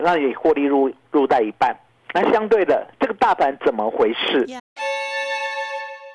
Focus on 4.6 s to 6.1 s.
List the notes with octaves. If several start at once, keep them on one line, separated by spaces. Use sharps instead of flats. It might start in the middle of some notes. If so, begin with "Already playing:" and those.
C#5 A5